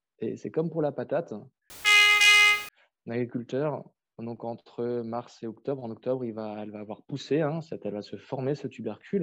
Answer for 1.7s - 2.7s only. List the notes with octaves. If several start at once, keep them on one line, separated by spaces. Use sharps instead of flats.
G#4
G#4